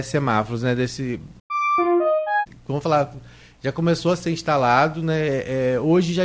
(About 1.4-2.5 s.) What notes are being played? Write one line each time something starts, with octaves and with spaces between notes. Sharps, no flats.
D6
F4
D#5
G#5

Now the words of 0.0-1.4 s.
semáforos, né? Desse,